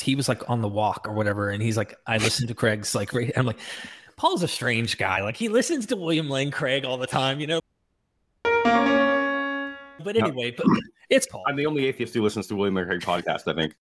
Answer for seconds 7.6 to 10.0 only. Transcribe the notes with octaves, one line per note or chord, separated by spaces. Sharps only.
A#4
A#3
C#4
C#4